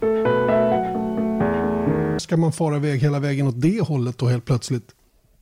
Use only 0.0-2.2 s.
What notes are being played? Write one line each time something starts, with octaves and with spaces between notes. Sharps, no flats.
A3 A4
B2 B4
A3 E5
F#3 F#5
A3
A3
E2
A3
D#3